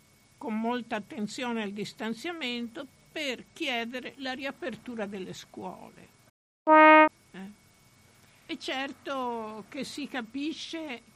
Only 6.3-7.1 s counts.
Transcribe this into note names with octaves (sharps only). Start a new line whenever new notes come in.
D#4